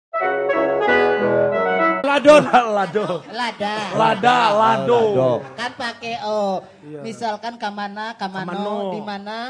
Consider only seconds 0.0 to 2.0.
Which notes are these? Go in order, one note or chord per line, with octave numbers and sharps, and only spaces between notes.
E5
C#2 C#3 F#3 F#4 F#5
C#5
C#2 C#3 F#3 E4 E5
G#4
E2 B2 G#3 B3 B4
E2 B2 G#3
F#2 F#3 E5
F#5
E4 E5
F#3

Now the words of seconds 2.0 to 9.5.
ladon? Lado. Lada. Lada, lado. lado. Kan pakai oh. Iya. Misalkan kamana, kamano, Kamano. di mana?